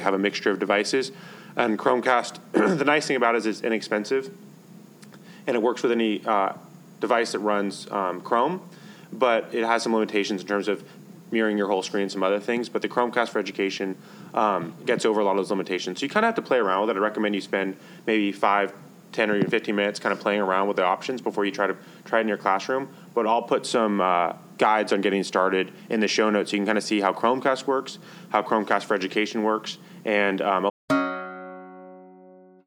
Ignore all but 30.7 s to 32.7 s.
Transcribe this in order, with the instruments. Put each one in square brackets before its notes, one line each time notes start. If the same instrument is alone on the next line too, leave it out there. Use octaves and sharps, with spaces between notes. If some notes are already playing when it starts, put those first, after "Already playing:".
[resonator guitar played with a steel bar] F#3 C#4 D#5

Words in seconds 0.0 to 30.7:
have a mixture of devices. And Chromecast, the nice thing about it is it's inexpensive, and it works with any uh, device that runs um, Chrome, but it has some limitations in terms of mirroring your whole screen, some other things. But the Chromecast for Education um, gets over a lot of those limitations. So you kind of have to play around with it. I recommend you spend maybe five, 10, or even 15 minutes kind of playing around with the options before you try to try it in your classroom. But I'll put some uh, guides on getting started in the show notes so you can kind of see how Chromecast works, how Chromecast for Education works, and um, a